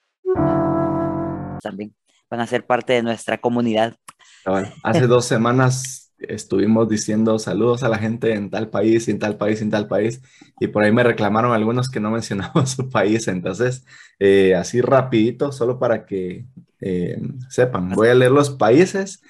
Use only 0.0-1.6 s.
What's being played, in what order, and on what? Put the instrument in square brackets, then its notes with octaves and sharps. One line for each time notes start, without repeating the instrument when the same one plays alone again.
[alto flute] F#4
[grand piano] F#1 F#2 D3 [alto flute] E4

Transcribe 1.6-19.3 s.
también, van a ser parte de nuestra comunidad. hace dos semanas estuvimos diciendo saludos a la gente en tal país, en tal país, en tal país, y por ahí me reclamaron algunos que no mencionaban su país, entonces, eh, así rapidito, solo para que eh, sepan, voy a leer los países.